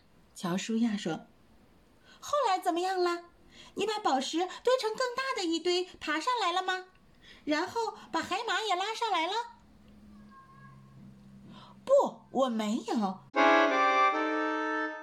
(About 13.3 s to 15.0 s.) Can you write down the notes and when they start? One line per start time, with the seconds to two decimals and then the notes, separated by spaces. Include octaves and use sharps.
13.36 C#4 D4 E4 G#4 C5 C#5
13.71 G4 C5 D5 D6
14.13 D#4 A4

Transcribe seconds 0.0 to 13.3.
乔舒亚说：“后来怎么样了？你把宝石堆成更大的一堆，爬上来了吗？然后把海马也拉上来了？”不，我没有。